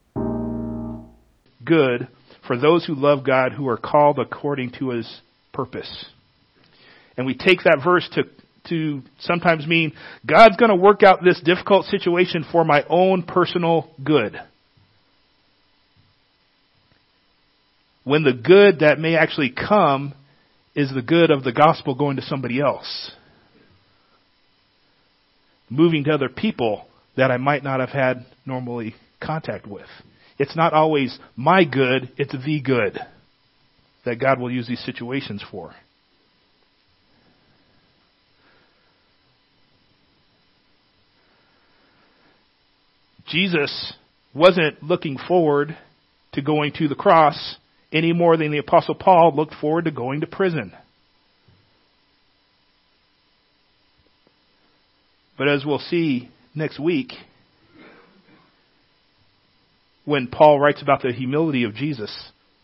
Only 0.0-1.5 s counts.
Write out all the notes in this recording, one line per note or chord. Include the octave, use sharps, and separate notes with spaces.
A#1 A#2 G#3 D#4 G4